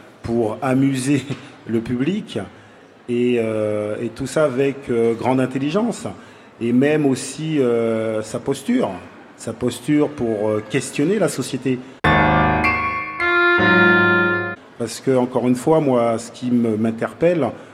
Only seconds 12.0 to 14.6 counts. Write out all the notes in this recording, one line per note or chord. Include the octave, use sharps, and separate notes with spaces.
G#1 D#2 A6
C#6 C7 D7 E7
F4 C7
G#2 F#3 F4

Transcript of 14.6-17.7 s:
Parce que, encore une fois, moi, ce qui m'interpelle